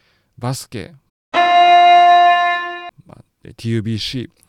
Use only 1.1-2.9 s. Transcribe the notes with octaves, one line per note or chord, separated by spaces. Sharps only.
F4